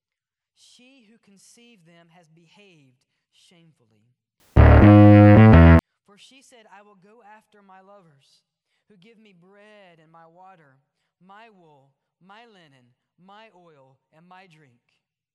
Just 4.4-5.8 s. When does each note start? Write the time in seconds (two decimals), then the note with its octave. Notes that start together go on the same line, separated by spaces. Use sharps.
4.57 D1
4.82 G#2
5.37 A2
5.53 E2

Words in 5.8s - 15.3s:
For she said, I will go after my lovers, who give me bread and my water, my wool, my linen, my oil, and my drink.